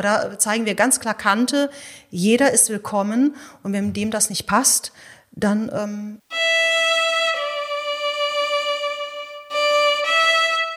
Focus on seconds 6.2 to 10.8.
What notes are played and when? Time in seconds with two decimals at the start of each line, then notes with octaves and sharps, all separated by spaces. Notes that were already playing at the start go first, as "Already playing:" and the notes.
6.33 E5
7.39 D5
9.52 D5
10.06 E5